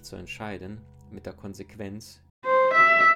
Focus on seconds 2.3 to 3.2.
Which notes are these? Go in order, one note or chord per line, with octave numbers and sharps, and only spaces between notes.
C5
E5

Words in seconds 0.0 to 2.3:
zu entscheiden, mit der Konsequenz,